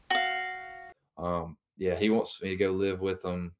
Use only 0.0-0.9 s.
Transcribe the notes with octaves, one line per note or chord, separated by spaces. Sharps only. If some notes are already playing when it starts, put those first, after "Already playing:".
F#4 F5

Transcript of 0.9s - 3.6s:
um, yeah, he wants me to go live with him.